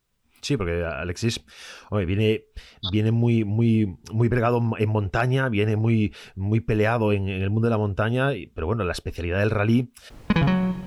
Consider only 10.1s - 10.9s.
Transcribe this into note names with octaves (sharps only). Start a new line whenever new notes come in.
G#3
E3
C#3
F#3